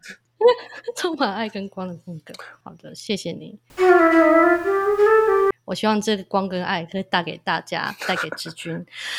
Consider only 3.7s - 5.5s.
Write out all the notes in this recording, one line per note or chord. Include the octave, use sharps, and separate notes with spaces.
F#4
F4
E4
E4
D#4
E4
F4
G4
G#4
G#4
A4
G4